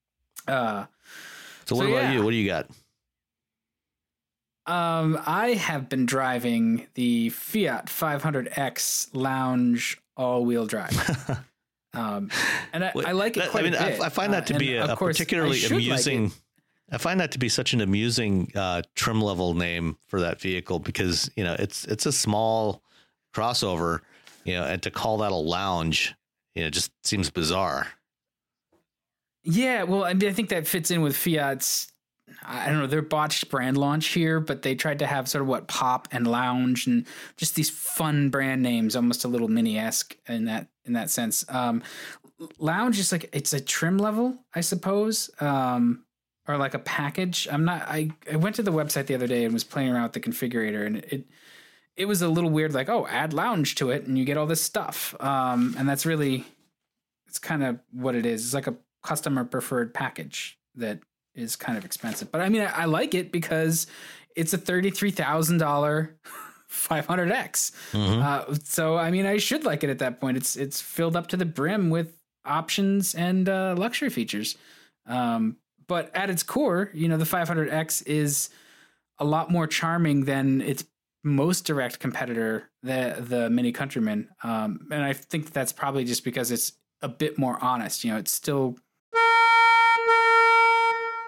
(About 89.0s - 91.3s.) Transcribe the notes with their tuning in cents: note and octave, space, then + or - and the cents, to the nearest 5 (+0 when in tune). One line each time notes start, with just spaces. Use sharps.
A#4 -25
A#4 -30